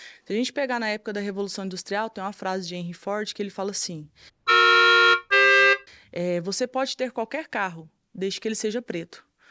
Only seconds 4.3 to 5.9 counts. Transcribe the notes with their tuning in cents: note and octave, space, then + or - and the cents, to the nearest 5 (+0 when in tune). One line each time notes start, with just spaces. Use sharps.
F#4 -30 A#4 +0 E6 +0
G4 +25 C5 +25